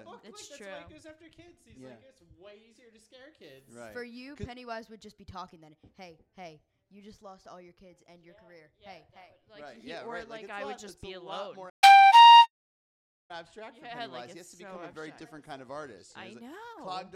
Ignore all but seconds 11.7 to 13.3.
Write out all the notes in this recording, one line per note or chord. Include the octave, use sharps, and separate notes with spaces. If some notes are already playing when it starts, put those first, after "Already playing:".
G5
A#5